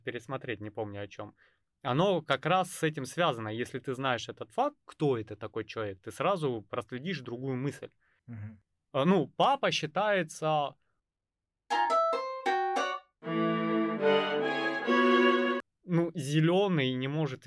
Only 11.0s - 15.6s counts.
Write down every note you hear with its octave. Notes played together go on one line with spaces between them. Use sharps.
D#4 F4 G#5
E5
C5
F#4 G5
F#4 C#5 D5 F#5
E3 A3
D3 G3 D4 D#5 F5 F#5
C4 E4 G#4 C#5 G#5
B3 F4 F#4 B4 C#5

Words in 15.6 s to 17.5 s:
ну, зеленый и не может